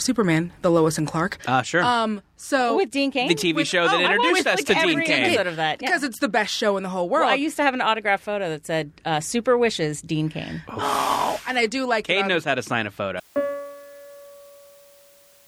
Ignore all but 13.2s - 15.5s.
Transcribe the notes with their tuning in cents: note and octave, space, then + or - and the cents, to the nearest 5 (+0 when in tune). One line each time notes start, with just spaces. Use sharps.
C#4 +40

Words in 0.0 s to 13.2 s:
Superman, the Lois and Clark. Ah, sure. Um, so With Dean Cain, the TV show that Oh, introduced watched, us like, to Dean Cain. episode of that yeah. because it's the best show in the whole world. Well, I used to have an autograph photo that said uh, "Super Wishes, Dean Cain." and I do like Cain knows how to sign a photo.